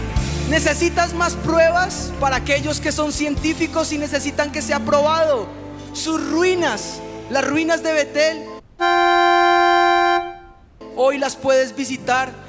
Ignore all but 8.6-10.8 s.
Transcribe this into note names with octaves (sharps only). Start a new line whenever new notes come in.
F4 G5